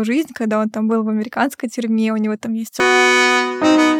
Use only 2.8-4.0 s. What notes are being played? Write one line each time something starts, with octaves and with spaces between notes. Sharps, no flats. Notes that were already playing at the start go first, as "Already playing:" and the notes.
Already playing: B3 F#4
C4 D#4
B3